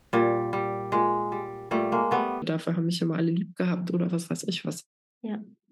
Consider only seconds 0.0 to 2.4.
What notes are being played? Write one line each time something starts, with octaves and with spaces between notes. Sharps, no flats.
A#2 G3
G3
A#2 G#3
G3
A#2 G3 A3
G#3 A#3
G3 A3 B3